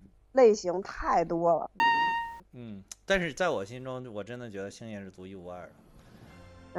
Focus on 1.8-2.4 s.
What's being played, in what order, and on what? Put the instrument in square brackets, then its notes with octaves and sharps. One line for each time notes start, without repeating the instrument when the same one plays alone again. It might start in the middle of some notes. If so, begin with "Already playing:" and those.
Already playing: [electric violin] A#5